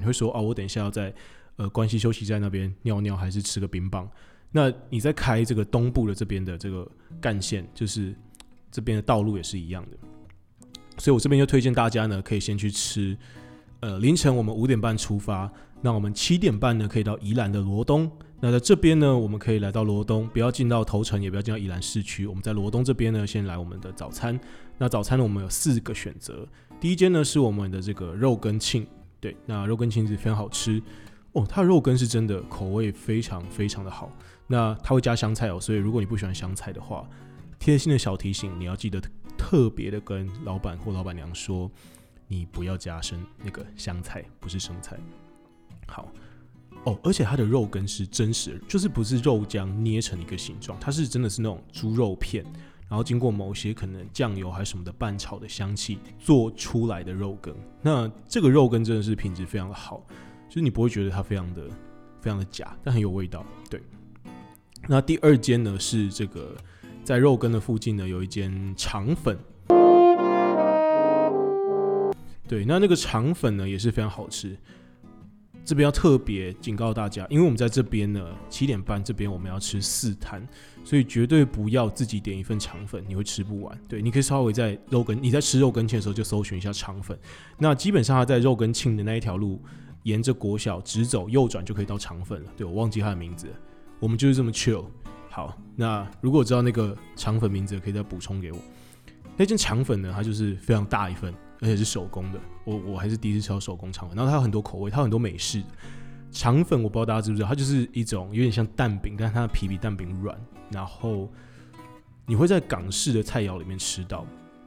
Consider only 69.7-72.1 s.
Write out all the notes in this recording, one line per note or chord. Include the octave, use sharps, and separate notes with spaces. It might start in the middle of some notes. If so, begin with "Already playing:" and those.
Already playing: F2 D#3 G#3 D4 F4
C3 G3 A#3 D4 F4
D#4
G2 D3 G#3 C4
G4
G2 D3 G#3